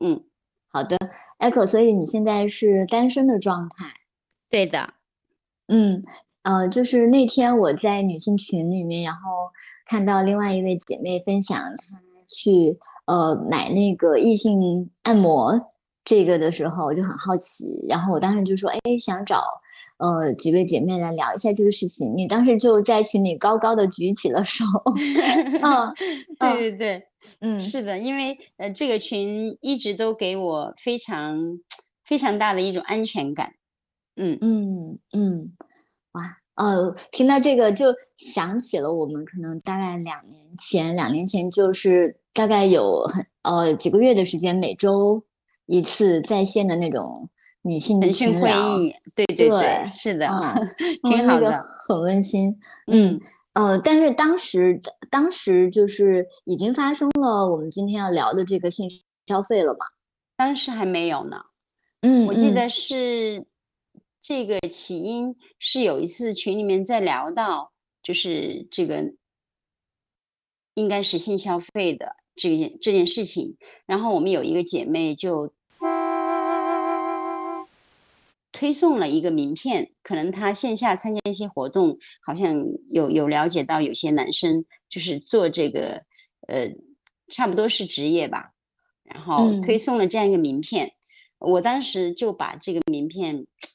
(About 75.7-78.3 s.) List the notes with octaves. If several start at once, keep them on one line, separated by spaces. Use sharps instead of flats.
E4 F#4 G5 C6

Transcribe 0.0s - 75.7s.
嗯，好的，Echo，所以你现在是单身的状态？对的。嗯，呃，就是那天我在女性群里面，然后。看到另外一位姐妹分享她去呃买那个异性按摩这个的时候，我就很好奇，然后我当时就说，哎，想找呃几位姐妹来聊一下这个事情。你当时就在群里高高的举起了手，嗯，对对对，嗯，是的，因为呃这个群一直都给我非常非常大的一种安全感，嗯嗯嗯，哇。呃，听到这个就想起了我们可能大概两年前，两年前就是大概有很呃几个月的时间，每周一次在线的那种女性的群会议，对对对，是的，挺好的，很温馨。嗯呃，但是当时当时就是已经发生了我们今天要聊的这个性消费了嘛？当时还没有呢。嗯，我记得是。这个起因是有一次群里面在聊到，就是这个应该是性消费的这件这件事情，然后我们有一个姐妹就